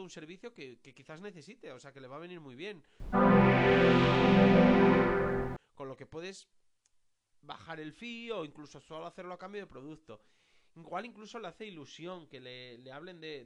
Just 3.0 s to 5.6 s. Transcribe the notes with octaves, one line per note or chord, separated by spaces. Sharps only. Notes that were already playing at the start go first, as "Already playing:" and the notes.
C3 F3 G3 B3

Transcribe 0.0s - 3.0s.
un servicio que, que, quizás necesite, o sea que le va a venir muy bien,